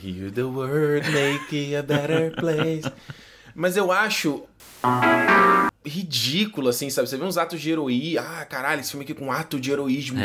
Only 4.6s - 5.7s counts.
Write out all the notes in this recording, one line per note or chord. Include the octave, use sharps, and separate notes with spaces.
B2
C#4 E4 G#4
F#3 G3 A#3 C4 D#4 G4